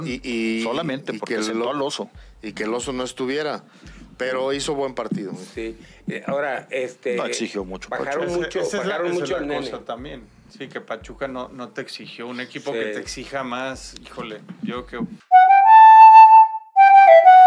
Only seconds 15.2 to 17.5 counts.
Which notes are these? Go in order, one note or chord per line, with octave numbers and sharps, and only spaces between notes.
F#5
G5
A5
G5
G5
E5
F#5